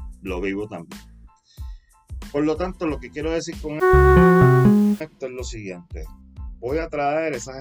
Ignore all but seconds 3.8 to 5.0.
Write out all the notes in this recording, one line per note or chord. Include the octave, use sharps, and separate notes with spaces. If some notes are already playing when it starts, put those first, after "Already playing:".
Already playing: F#4
C#2
F3
C3
G#3